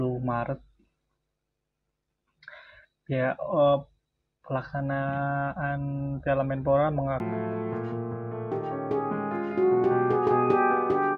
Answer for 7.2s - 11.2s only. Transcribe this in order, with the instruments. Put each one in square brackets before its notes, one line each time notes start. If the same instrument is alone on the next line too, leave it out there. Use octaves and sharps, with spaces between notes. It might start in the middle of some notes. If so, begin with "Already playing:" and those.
Already playing: [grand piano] A2 F3 F#3 [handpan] F4
[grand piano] A3
A3
A#2
A#2
A#2
A3
[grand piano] D#3 [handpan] G4
[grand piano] C#4
[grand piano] C#4 [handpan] G#4
[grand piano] G#3
F4
F4
[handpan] F#4
[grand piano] B2
[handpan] G4
[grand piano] B2
[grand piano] B3 [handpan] G#4
[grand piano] B2 [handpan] G#4
[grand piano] B2 [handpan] G4
[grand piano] B3
[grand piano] D3 [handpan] G4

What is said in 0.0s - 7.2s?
Maret ya uh, pelaksanaan Piala Menpora